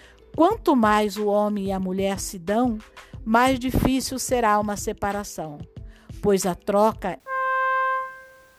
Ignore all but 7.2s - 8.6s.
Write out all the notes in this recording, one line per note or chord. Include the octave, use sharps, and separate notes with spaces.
C5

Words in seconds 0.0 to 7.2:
Quanto mais o homem e a mulher se dão, mais difícil será uma separação, pois a troca